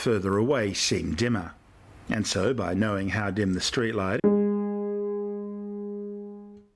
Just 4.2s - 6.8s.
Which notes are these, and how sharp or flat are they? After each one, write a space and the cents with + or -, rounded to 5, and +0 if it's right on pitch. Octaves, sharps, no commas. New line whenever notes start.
G#3 -25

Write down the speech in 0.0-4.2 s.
further away seem dimmer. And so, by knowing how dim the streetlight